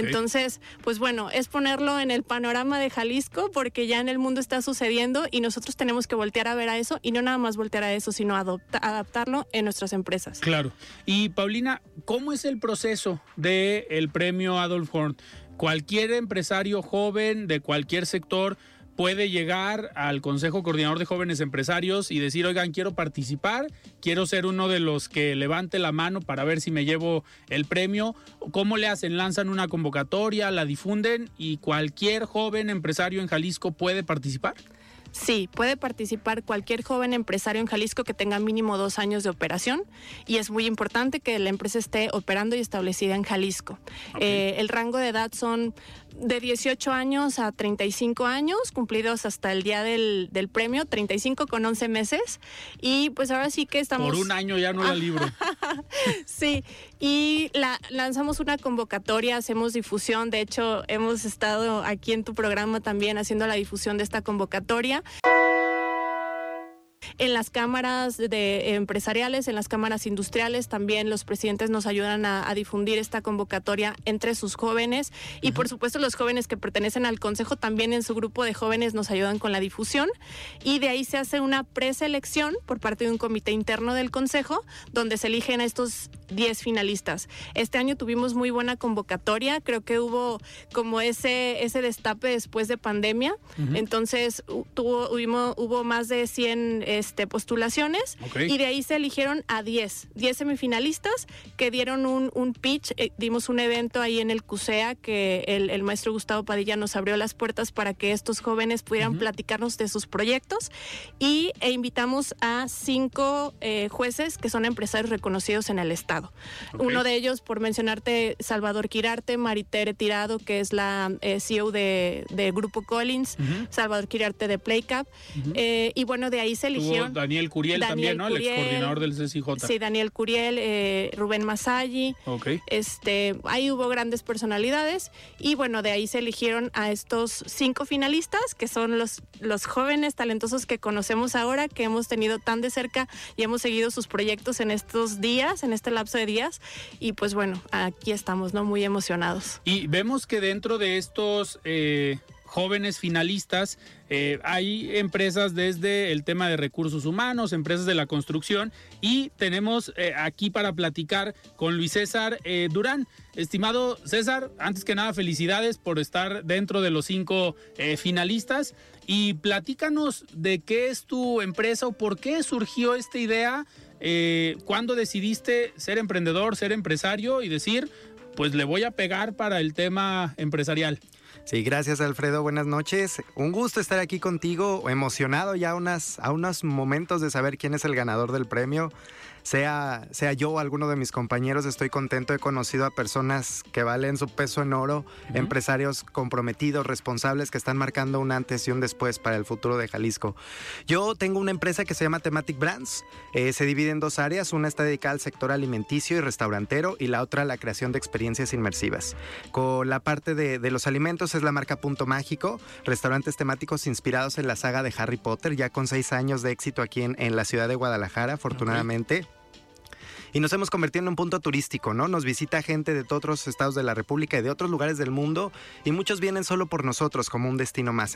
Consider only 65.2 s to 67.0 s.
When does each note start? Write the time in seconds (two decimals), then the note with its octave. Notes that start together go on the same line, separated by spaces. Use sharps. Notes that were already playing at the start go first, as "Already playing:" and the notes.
65.24 E4 B4 F#5 C#6 B6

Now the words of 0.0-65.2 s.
Entonces, pues bueno, es ponerlo en el panorama de Jalisco porque ya en el mundo está sucediendo y nosotros tenemos que voltear a ver a eso y no nada más voltear a eso, sino adoptar adaptarlo en nuestras empresas. Claro. Y Paulina, ¿cómo es el proceso del el premio Adolf Horn? Cualquier empresario joven de cualquier sector puede llegar al Consejo Coordinador de Jóvenes Empresarios y decir, oigan, quiero participar, quiero ser uno de los que levante la mano para ver si me llevo el premio. ¿Cómo le hacen? Lanzan una convocatoria, la difunden y cualquier joven empresario en Jalisco puede participar. Sí, puede participar cualquier joven empresario en Jalisco que tenga mínimo dos años de operación y es muy importante que la empresa esté operando y establecida en Jalisco. Okay. Eh, el rango de edad son de 18 años a 35 años, cumplidos hasta el día del, del, premio, 35 con 11 meses. Y pues ahora sí que estamos... Por un año ya no la libro. sí, y la, lanzamos una convocatoria, hacemos difusión. De hecho, hemos estado aquí en tu programa también haciendo la difusión de esta convocatoria.